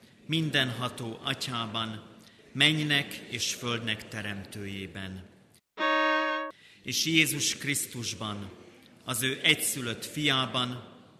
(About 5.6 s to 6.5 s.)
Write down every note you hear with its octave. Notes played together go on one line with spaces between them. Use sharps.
D#4 C#5